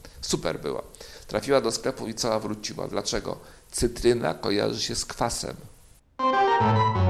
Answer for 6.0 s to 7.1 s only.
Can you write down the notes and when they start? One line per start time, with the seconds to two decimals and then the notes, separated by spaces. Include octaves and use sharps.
6.19 C4
6.33 G4
6.47 A#4
6.60 A2
6.76 B5
6.95 F#2